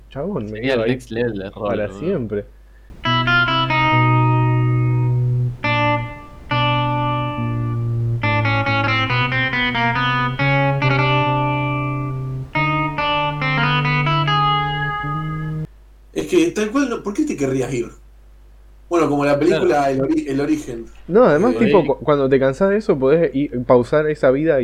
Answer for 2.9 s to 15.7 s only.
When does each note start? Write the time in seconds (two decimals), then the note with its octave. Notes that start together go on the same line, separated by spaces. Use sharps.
3.05 B2 E4
3.27 F4
3.48 C3 E4
3.70 D#4
3.92 B2
5.64 A#2 D4
6.51 B2 D4
7.37 A#2
8.23 A2 D4
8.45 C#4
8.66 A2 C#4
8.84 C#4
8.88 C4
9.09 B2 B3
9.22 C3
9.32 B2 C4
9.45 C3
9.53 B2 B3
9.75 A#3
9.95 C3 B3
10.39 C#3 C#4
10.82 C3 D4
10.90 C#4
10.99 D4
11.26 C3
12.55 D3 D#4
12.98 D4
13.42 C4
13.57 A#3
13.63 B3
13.85 B3
14.06 E4
14.28 G#4
15.03 D3
15.15 D#3